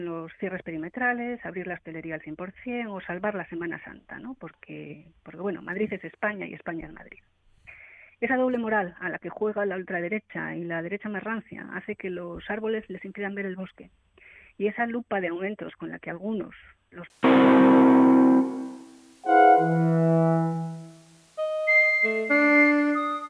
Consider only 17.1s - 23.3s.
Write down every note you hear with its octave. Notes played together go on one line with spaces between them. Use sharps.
C4 E4 F#4 A#4 C5
E4 G#4 B4 C5 F5 F#5
E3
D#5
C7
A3
D4 C7
D#6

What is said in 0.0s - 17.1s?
los cierres perimetrales, abrir la hostelería al 100% o salvar la Semana Santa, ¿no? Porque, porque bueno, Madrid es España y España es Madrid. Esa doble moral a la que juega la ultraderecha y la derecha más rancia hace que los árboles les impidan ver el bosque. Y esa lupa de aumentos con la que algunos, los